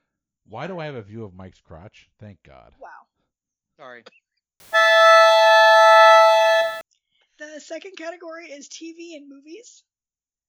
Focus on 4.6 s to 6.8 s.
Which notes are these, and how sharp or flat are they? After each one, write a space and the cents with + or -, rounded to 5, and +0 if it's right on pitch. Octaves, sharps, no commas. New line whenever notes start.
E5 +0 A5 -20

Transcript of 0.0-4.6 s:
Why do I have a view of Mike's crotch? Thank God. Wow. sorry.